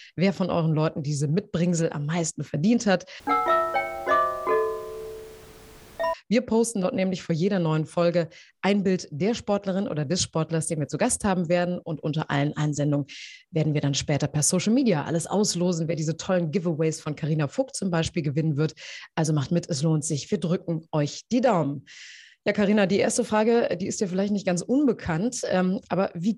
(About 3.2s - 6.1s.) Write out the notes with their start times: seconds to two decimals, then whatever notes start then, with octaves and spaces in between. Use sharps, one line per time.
3.27 D4 A#4 F#5 E6
3.46 F4 E5 E6
3.74 C#5 G5
4.07 F#4 C5 D#5 E5 D6
4.47 F#4 A4 D#5
6.00 E5 B5